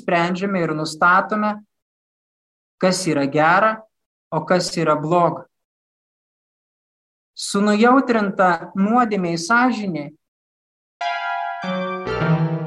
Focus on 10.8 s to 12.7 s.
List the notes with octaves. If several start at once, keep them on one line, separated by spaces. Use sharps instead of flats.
F5 G5 G#5 B5
F#3 D6 G6
B1 G4 A4 F6
D#3 E3